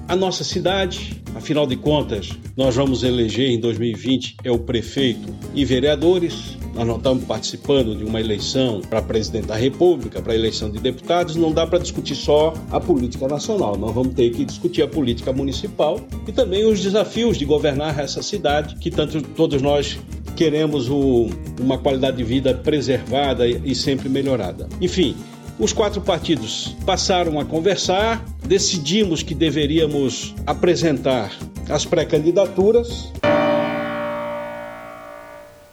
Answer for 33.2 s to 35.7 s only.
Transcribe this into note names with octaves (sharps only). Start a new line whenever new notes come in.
A#1 D#3 D5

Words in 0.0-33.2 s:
a nossa cidade, afinal de contas, nós vamos eleger em 2020 é o prefeito e vereadores. Nós não estamos participando de uma eleição para presidente da República, para eleição de deputados, não dá para discutir só a política nacional. Nós vamos ter que discutir a política municipal e também os desafios de governar essa cidade que tanto todos nós queremos o, uma qualidade de vida preservada e sempre melhorada. Enfim, os quatro partidos passaram a conversar, decidimos que deveríamos apresentar as pré-candidaturas